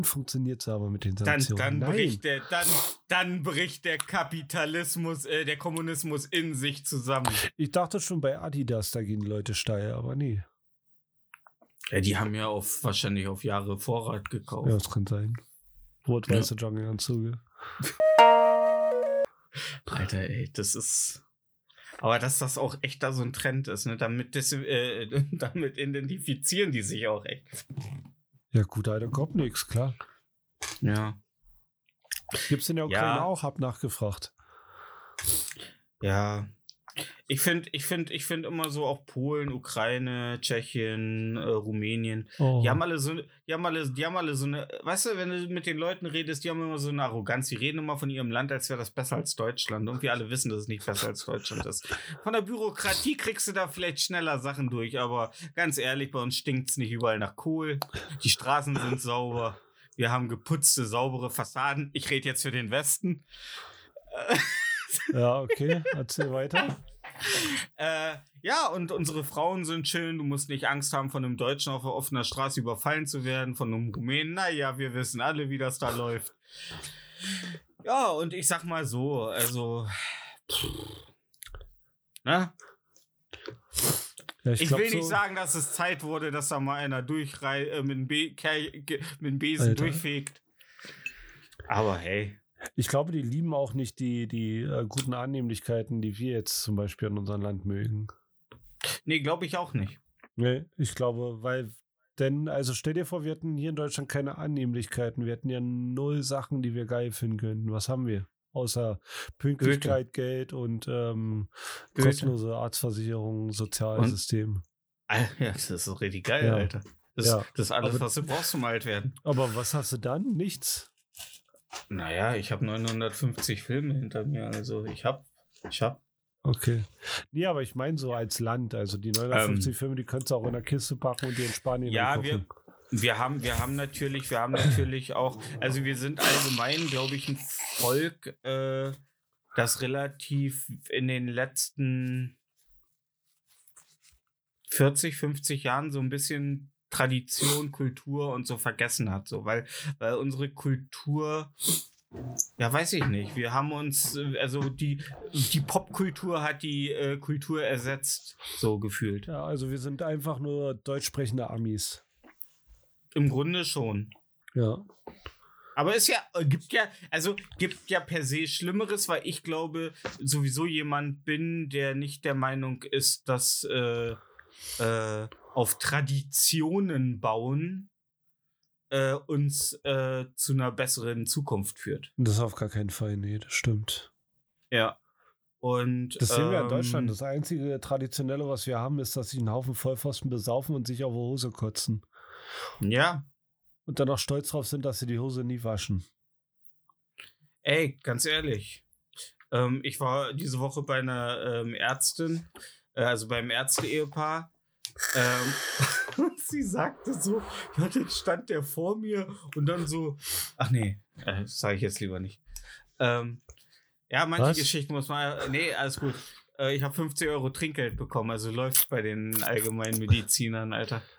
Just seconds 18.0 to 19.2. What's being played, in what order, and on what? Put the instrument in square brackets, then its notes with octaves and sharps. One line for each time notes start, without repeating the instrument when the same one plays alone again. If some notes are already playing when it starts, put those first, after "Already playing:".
Already playing: [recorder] D#5
[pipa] A#3
[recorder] B4
D#5
C#5